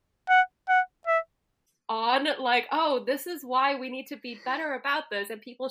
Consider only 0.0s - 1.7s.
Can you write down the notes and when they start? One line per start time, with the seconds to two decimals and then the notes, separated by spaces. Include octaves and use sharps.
0.29 F#5
0.68 F#5
1.07 E5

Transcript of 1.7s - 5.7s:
on like, oh, this is why we need to be better about this, and people